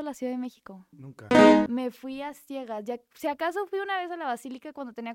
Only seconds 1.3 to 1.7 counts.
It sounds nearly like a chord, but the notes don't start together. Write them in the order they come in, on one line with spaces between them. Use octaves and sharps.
B3 D#4 G#3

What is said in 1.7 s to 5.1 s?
Me fui a ciegas, ya, si acaso fui una vez a la Basílica cuando tenía